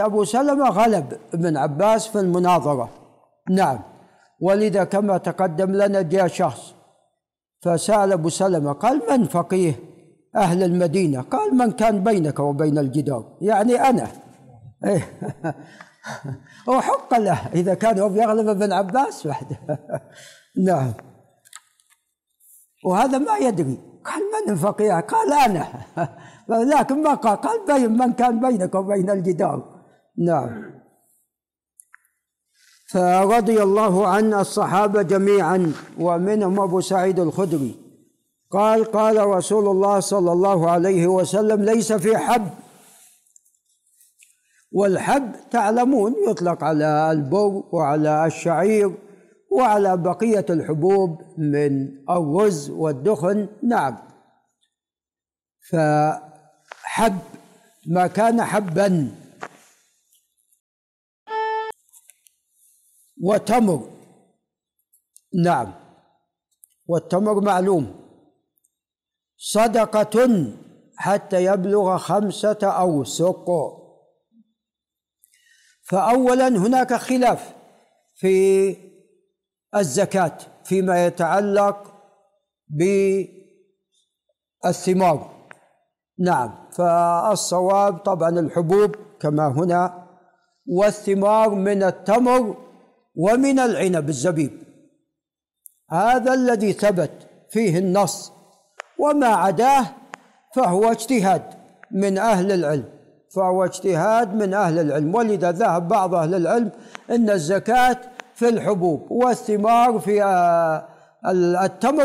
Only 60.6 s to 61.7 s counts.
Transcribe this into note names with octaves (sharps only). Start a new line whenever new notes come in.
A4